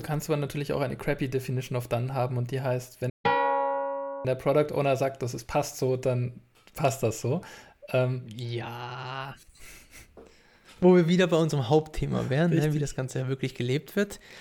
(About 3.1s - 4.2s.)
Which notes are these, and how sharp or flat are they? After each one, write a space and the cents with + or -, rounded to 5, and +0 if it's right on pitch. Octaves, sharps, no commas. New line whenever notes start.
C#4 +0 B4 -45